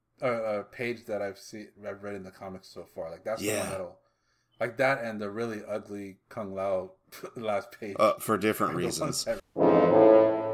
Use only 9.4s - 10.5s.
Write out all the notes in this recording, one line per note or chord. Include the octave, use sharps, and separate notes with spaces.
F2 G#2 C#3 E3 D#4
A2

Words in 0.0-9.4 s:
uh, uh, page that I've seen I've read in the comics so far. Like that's the Yeah. one that'll like that and the really ugly Kung Lao last page. uh, for different Like, reasons.